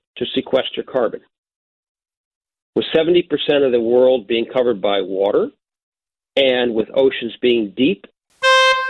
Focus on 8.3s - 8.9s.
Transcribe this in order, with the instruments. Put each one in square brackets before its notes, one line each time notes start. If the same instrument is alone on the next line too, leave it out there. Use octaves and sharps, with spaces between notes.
[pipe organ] C5